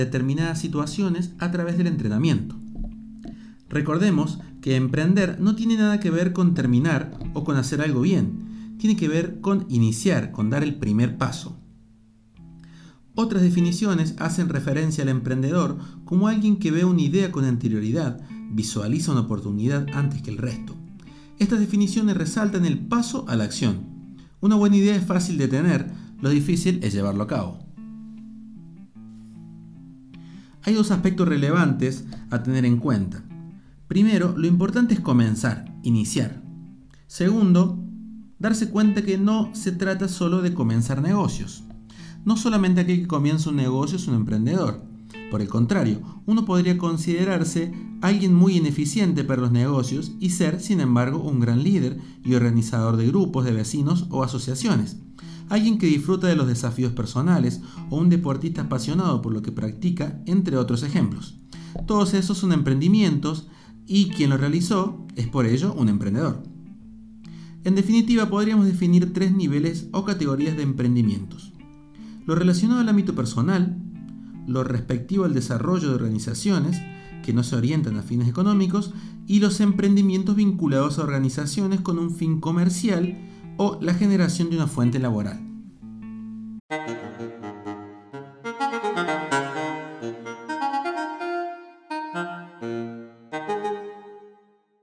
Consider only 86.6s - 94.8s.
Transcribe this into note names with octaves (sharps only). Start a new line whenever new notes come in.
D#3
A#2
G#2
A#2
G#2
G#2
C#3
A#3
C#4
A#3
G#3
F3
D#3
C#3
D#3
A#2
A#3
D#4
C#4
C#4
F4
D#4
F4
D#4
F3
A#2
D#3
G#3
G#3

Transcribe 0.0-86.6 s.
determinadas situaciones a través del entrenamiento. Recordemos que emprender no tiene nada que ver con terminar o con hacer algo bien, tiene que ver con iniciar, con dar el primer paso. Otras definiciones hacen referencia al emprendedor como alguien que ve una idea con anterioridad, visualiza una oportunidad antes que el resto. Estas definiciones resaltan el paso a la acción. Una buena idea es fácil de tener, lo difícil es llevarlo a cabo. Hay dos aspectos relevantes a tener en cuenta. Primero, lo importante es comenzar, iniciar. Segundo, darse cuenta que no se trata solo de comenzar negocios. No solamente aquel que comienza un negocio es un emprendedor. Por el contrario, uno podría considerarse alguien muy ineficiente para los negocios y ser, sin embargo, un gran líder y organizador de grupos de vecinos o asociaciones. Alguien que disfruta de los desafíos personales o un deportista apasionado por lo que practica, entre otros ejemplos. Todos esos son emprendimientos y quien los realizó es por ello un emprendedor. En definitiva, podríamos definir tres niveles o categorías de emprendimientos. Lo relacionado al ámbito personal, lo respectivo al desarrollo de organizaciones que no se orientan a fines económicos y los emprendimientos vinculados a organizaciones con un fin comercial o la generación de una fuente laboral.